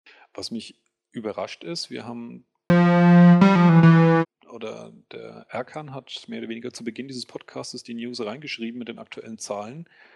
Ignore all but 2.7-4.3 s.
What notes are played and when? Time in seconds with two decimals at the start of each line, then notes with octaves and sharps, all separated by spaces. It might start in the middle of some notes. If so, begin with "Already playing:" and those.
Already playing: F3
3.41 G3
3.55 F3
3.69 E3
3.83 E3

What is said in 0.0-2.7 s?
Was mich überrascht ist, wir haben,